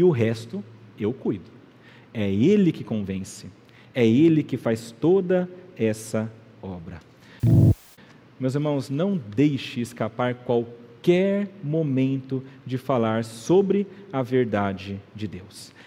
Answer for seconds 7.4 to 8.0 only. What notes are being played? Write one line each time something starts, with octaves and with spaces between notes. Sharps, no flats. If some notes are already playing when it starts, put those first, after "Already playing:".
G2 A#2 C#3 E3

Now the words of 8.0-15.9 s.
Meus irmãos, não deixe escapar qualquer momento de falar sobre a verdade de Deus.